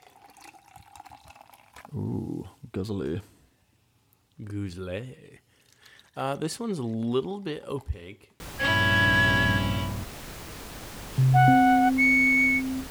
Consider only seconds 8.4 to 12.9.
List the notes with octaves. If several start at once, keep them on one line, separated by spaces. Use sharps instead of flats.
A#1 G2 C3 C#4 E4 G#6
C3
F#5
C4
C#7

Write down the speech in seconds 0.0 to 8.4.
Ooh, guzzly. Goozle. Uh, this one's a little bit opaque.